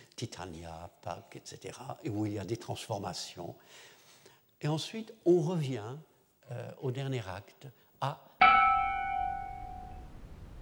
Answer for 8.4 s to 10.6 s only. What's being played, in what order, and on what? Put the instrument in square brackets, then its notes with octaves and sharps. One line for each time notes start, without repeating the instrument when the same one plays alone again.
[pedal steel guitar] F#5 G5 E6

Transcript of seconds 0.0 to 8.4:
Titania, Pâques, etc., et où il y a des transformations. Et ensuite, on revient euh, au dernier acte à